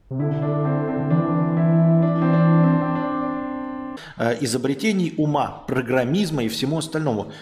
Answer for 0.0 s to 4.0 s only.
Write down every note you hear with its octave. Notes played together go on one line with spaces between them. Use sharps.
C3
D3 E4
D4
C4
C4
D3
E3 D4
E4
D4
C4
D4
C4
D4
C4
D4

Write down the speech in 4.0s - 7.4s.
э, изобретений, ума, программизма и всему остальному.